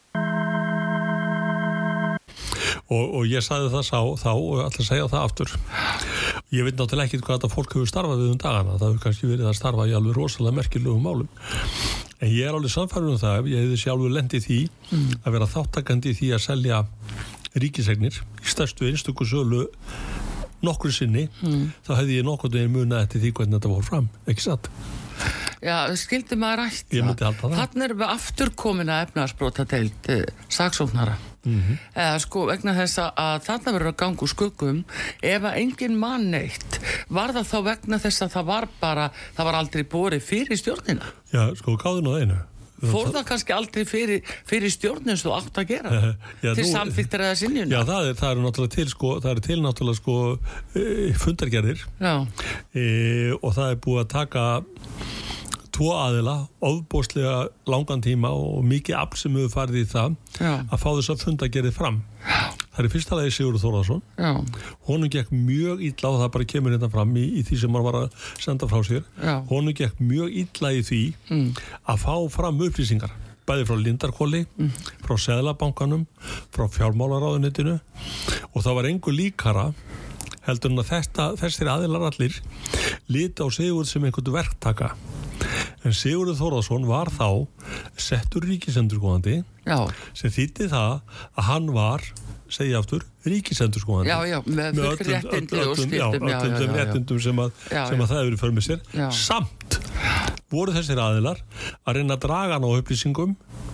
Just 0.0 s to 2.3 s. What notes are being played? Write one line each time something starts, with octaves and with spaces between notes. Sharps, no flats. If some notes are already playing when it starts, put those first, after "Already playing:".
E3 G#3 E5 A#5 C6 G6